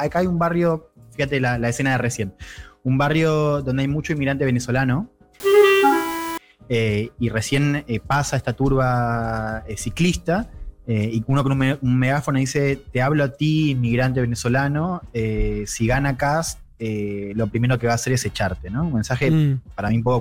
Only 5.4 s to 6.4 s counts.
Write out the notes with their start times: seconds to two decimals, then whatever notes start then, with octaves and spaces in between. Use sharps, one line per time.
5.45 G4
5.54 G#4
5.62 G4
5.83 C#4
5.91 E4